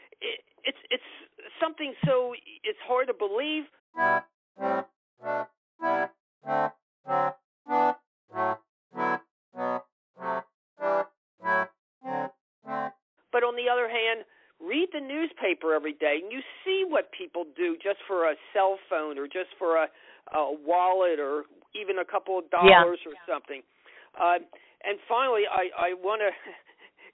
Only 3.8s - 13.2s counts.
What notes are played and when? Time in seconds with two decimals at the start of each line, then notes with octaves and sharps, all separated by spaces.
3.96 B2 G3 B3 E4
4.58 A2 G3 C4
5.20 B2 A3 D4
5.82 C3 G3 B3 E4
6.44 D3 A3 C4
7.07 D3 F#3 C4
7.68 E3 B3 D4
8.31 A2 F#3 A3
8.93 D3 F#3 B3 E4
9.55 B2 F#3 B3
10.17 C3 F#3 A3
10.79 E3 G3 D4
11.41 A2 F#3 A3 E4
12.04 D3 F#3 C4
12.65 D3 A3 C4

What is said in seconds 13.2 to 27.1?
but on the other hand, read the newspaper every day and you see what people do just for a cell phone or just for a, a wallet or even a couple of dollars yeah. or something. Uh, and finally, I, I want to.